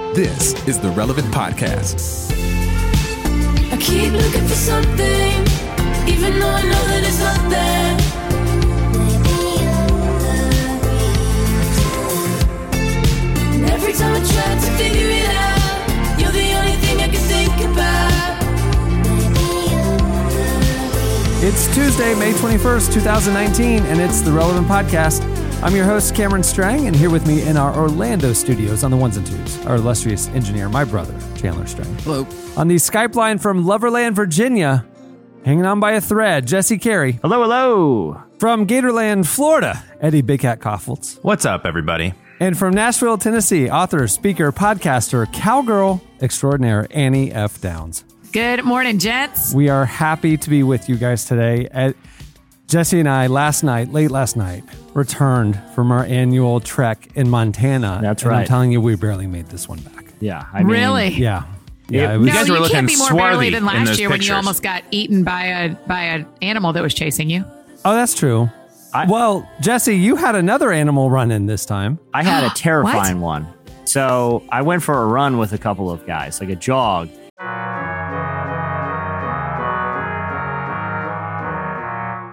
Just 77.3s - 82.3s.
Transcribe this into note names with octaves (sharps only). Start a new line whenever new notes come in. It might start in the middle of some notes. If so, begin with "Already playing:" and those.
A#2 F#3 B4
F#2 E3 C#5
F#2 C#3 E3 D#5
F#2 C#3 E3 D#5
F#2 D#3 F#3 D#5
D#2 C#3 E3 D#5
E2 B2 F#3 B4
F#2 D#3 F#3 G#4
E2 C#3 F#3 A#4
G#2 D#3 F#3
G#2 E3
E2 D#3 F#3
A#2 F#3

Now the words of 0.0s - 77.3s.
this is the Relevant Podcast. I keep looking for something, even though I know that it's not there. And every time I try to figure it out, you're the only thing I can think about. It's Tuesday, May 21st, 2019, and it's the Relevant Podcast. I'm your host, Cameron Strang, and here with me in our Orlando studios on the ones and twos, our illustrious engineer, my brother, Chandler Strang. Hello. On the Skype line from Loverland, Virginia, hanging on by a thread, Jesse Carey. Hello, hello. From Gatorland, Florida, Eddie Big Cat Kaufholz. What's up, everybody? And from Nashville, Tennessee, author, speaker, podcaster, cowgirl extraordinaire, Annie F. Downs. Good morning, gents. We are happy to be with you guys today. At, Jesse and I, last night, late last night, returned from our annual trek in Montana. That's and I'm telling you, we barely made this one back. Yeah, I mean, really? Yeah. Yeah, Yeah, it was, No, guys were you looking can't be more barely than last those year when you almost got eaten by a by an animal that was chasing you. oh, that's true. I- well, Jesse, you had another animal run in this time. I had a terrifying one. So I went for a run with a couple of guys, like a jog,